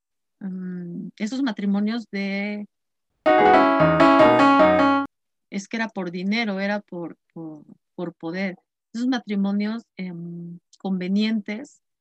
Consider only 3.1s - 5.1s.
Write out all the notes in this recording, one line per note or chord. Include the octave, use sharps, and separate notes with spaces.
D#4 F#4
E3 G#3 B3 G#4
F#4
C#4 E4
E2 D#4
C#4 E4
B2 A#3 D#4
C#4
F#2 D#4
C#4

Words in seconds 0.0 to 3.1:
mm, esos matrimonios de,